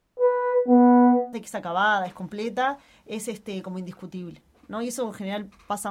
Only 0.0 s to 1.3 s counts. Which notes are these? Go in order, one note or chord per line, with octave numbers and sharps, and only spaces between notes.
B4
B3